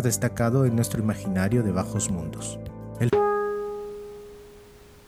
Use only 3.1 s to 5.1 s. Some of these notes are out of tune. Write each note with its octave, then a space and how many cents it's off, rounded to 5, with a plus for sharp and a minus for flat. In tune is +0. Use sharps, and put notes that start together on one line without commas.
G#4 -10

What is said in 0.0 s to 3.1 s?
destacado en nuestro imaginario de bajos mundos. El